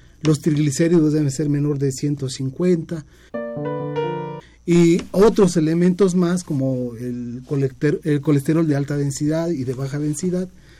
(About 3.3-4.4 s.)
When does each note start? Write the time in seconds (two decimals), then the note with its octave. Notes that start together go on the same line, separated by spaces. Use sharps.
3.34 A#3 D5
3.56 D3
3.65 B4
3.80 D3
3.96 A#4
4.03 F3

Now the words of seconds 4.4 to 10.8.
y otros elementos más como el, colester- el colesterol de alta densidad y de baja densidad